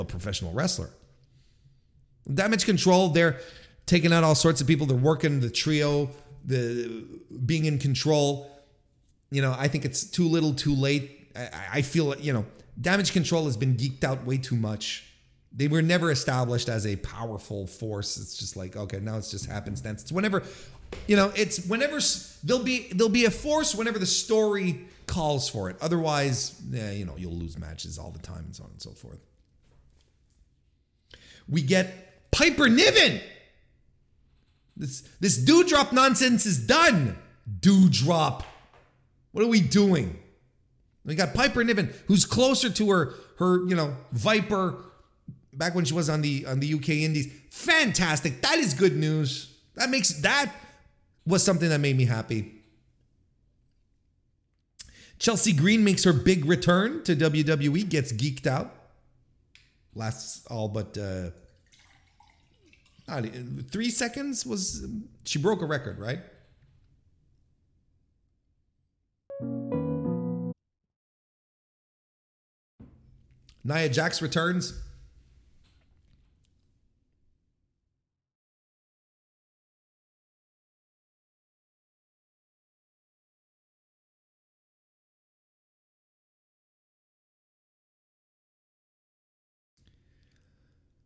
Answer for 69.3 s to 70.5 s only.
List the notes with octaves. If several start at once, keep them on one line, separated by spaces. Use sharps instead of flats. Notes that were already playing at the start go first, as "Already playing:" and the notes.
Already playing: C#5
B2 A#3 C#4
F2 D#3 A#3 C#4 B4
A#2 F3 B3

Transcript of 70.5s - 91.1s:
Nia Jax returns.